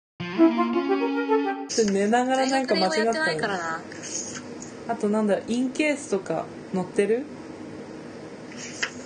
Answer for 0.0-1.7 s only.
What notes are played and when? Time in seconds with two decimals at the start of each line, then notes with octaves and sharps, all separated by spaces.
0.20 F3
0.39 C#4 E4
0.48 A#3
0.56 F4
0.73 C#4 F4
0.88 G4
1.01 A#4
1.14 A#4
1.27 A4
1.44 G4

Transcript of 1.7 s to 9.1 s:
寝ながら大なんか間違ったの。ないからな。あとなんだインケースとか載ってる？